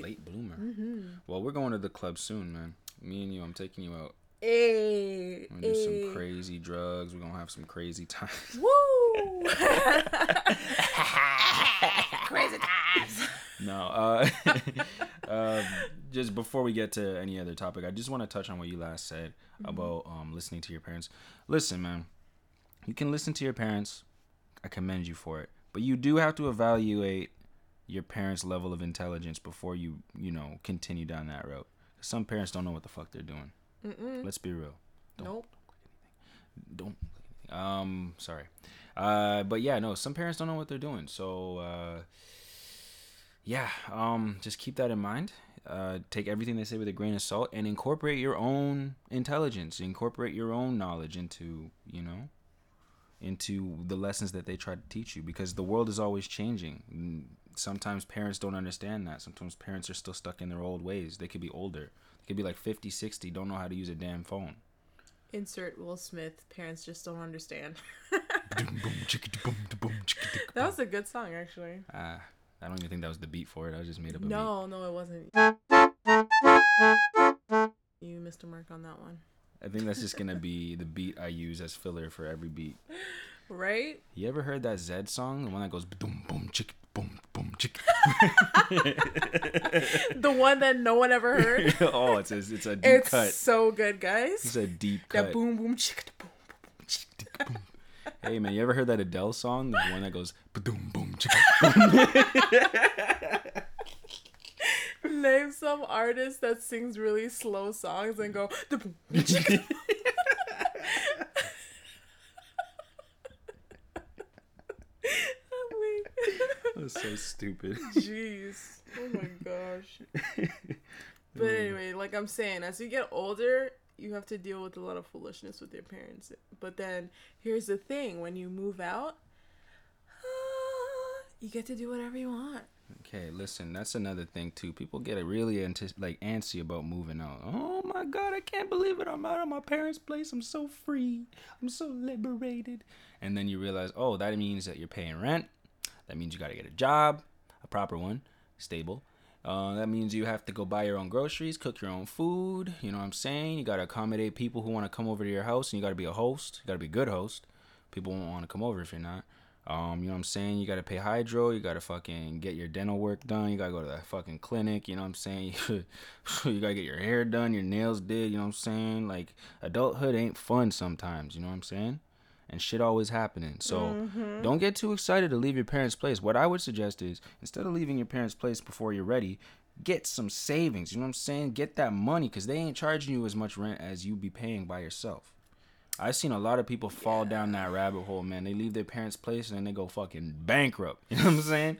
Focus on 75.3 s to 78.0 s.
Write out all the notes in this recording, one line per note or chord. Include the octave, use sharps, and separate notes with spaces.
A3 G#5
C#4 F4 A4 A5
A3 A#5
A5
C#4 F4 A4
G#5
A3
C#4 F4 A4
A3